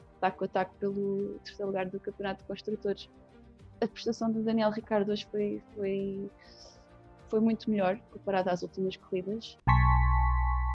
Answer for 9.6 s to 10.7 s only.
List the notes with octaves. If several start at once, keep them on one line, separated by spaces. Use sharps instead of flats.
B1 G#5 A5 C6 C#6 B6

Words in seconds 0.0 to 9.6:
taco a taco pelo terceiro lugar do Campeonato de Construtores. A prestação do Daniel Ricardo hoje foi, foi, foi muito melhor comparada às últimas corridas.